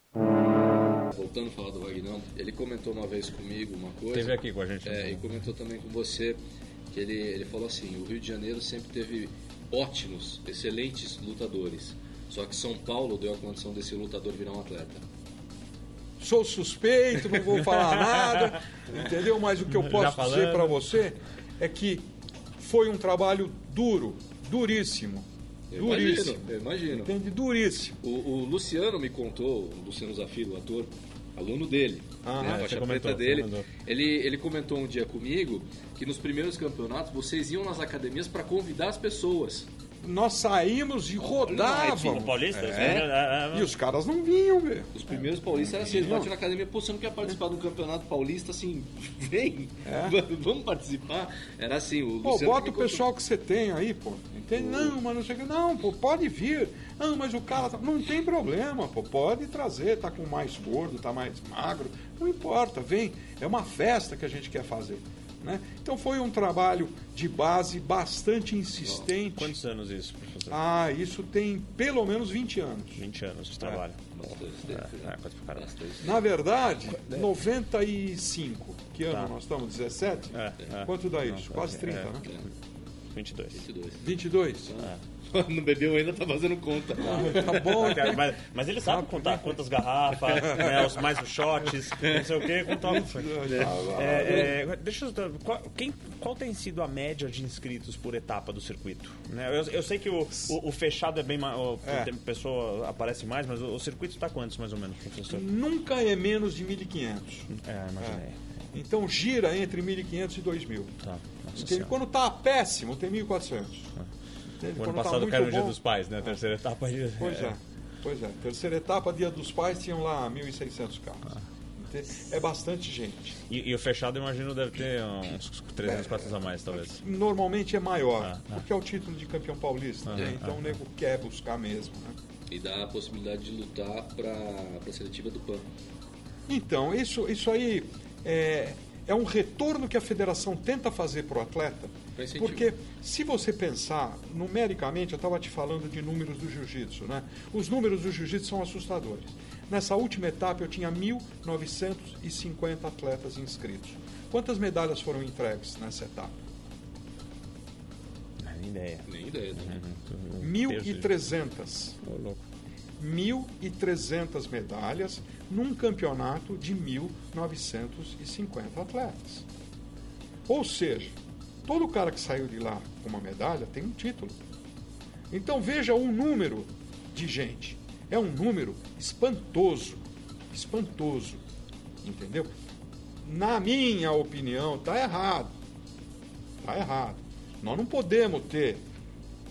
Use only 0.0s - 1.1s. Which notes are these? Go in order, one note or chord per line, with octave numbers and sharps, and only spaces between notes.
A2 D3 G#3